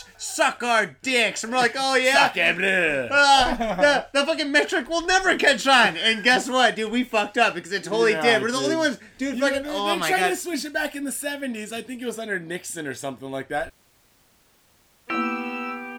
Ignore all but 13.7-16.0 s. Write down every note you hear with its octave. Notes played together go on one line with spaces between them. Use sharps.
A#3 B3 E4 G4 E6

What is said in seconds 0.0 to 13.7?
Suck our dicks." And we're like, "Oh yeah." Bleu. Uh, the, the fucking metric will never catch on. And guess what, dude? We fucked up because it totally Yeah, did. We're the only ones, dude. Yeah, fucking, they, oh they tried to switch it back in the 70s. I think it was under Nixon or something like that.